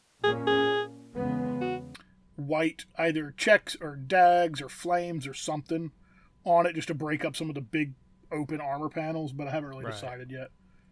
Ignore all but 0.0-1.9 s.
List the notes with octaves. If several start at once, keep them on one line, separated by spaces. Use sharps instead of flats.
A#2 A#3 C#4 G#4
G#4
E2 C#3 G#3 B3
F#4